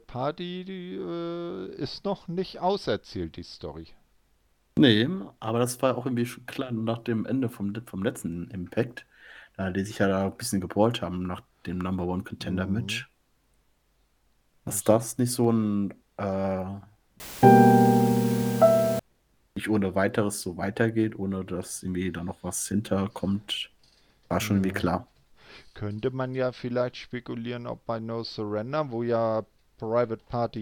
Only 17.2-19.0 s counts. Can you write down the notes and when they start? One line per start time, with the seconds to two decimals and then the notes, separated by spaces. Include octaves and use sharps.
17.43 B2 G3 A#3 G5
18.62 E5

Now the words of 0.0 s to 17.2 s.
Party, die äh, ist noch nicht auserzählt, die Story. Nee, aber das war auch irgendwie schon klar nach dem Ende vom, vom letzten Impact äh, die sich ja da ein bisschen geballt haben nach dem Number One Contender Match. Mhm. Dass das nicht so ein äh,